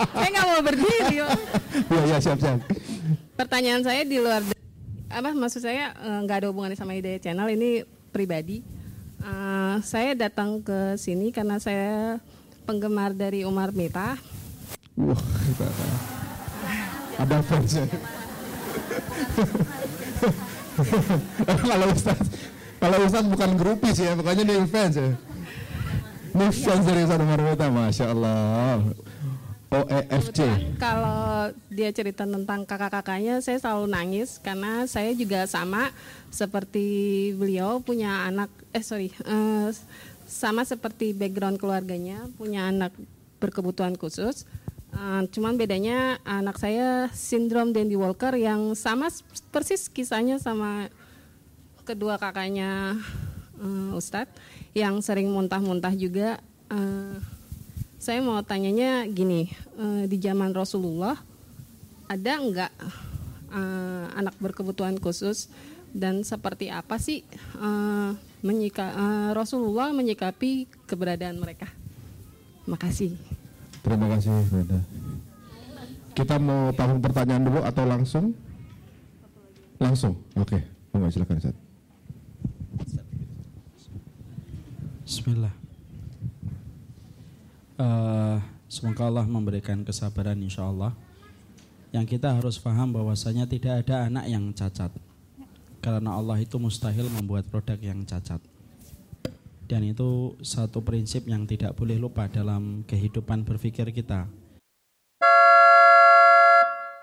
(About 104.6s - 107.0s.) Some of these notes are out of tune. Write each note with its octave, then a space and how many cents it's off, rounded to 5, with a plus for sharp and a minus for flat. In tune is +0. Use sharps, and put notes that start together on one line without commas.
C#5 +15 F5 -30